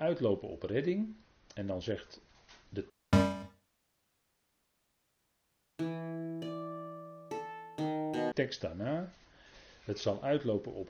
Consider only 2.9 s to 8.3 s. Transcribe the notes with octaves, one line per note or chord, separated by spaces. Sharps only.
F#2 G3
E3
D5
A4
D#3
B2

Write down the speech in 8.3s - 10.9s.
tekst daarna. Het zal uitlopen op